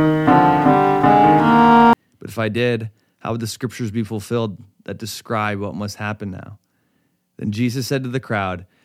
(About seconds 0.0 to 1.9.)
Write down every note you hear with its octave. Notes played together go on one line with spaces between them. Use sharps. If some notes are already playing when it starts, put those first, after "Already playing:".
Already playing: D#3
D3 F3
D3 G3
D3 G#3
D#3
A#3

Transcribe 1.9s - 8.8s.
But if I did, how would the scriptures be fulfilled that describe what must happen now? Then Jesus said to the crowd,